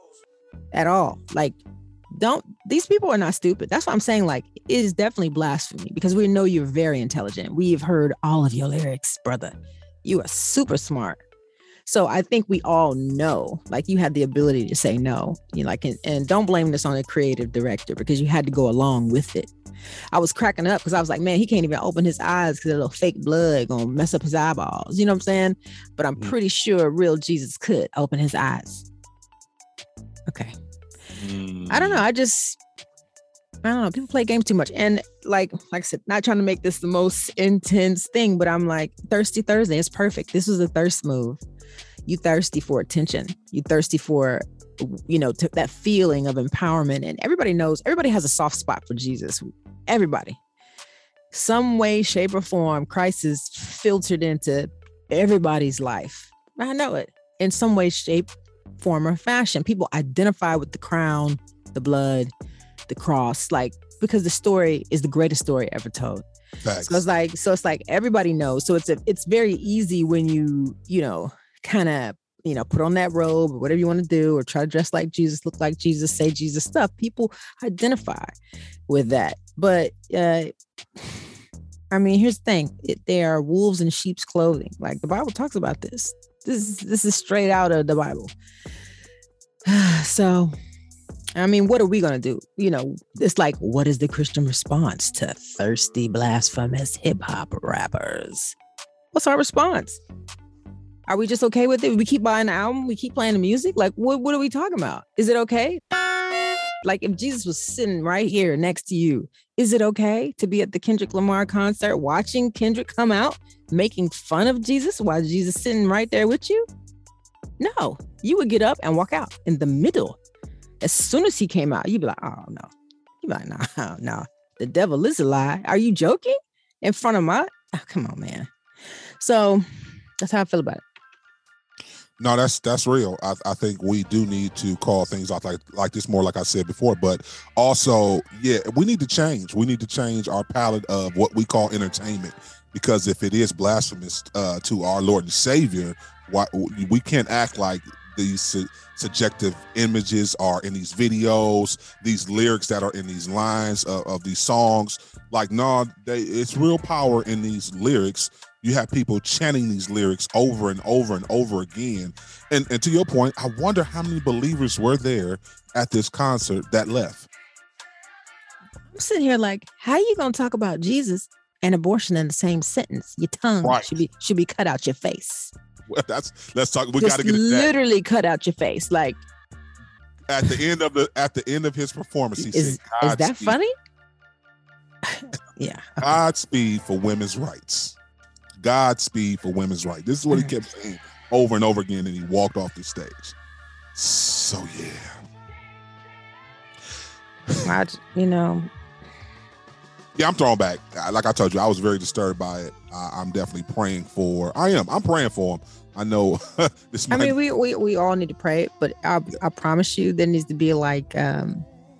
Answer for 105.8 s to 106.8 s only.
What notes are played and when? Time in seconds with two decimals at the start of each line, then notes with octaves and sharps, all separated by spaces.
105.92 F#4 F#5 F6 F#6 A6
106.31 F5